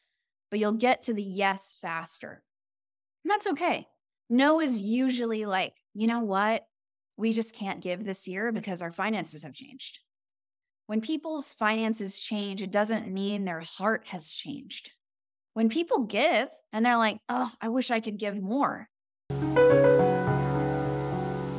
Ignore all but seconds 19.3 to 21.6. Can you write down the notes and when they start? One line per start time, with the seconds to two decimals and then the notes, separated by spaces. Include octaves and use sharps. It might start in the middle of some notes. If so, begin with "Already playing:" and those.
Already playing: C#2 C#3 F#3
19.42 D#4
19.56 B4
19.70 C#3 C#5
19.84 B4
19.99 F#3
20.27 C#2
20.55 D#4
20.84 C#3
21.12 F#3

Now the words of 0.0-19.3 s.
but you'll get to the yes faster. And that's okay. No is usually like, you know what? We just can't give this year because our finances have changed. When people's finances change, it doesn't mean their heart has changed. When people give and they're like, oh, I wish I could give more,